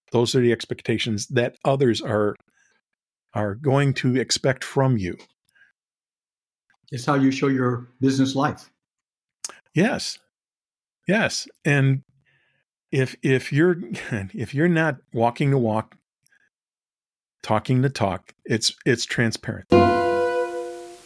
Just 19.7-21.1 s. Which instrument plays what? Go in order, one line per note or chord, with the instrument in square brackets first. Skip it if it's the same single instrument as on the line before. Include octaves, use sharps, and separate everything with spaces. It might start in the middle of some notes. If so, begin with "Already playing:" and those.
[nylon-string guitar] F4 [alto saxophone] B4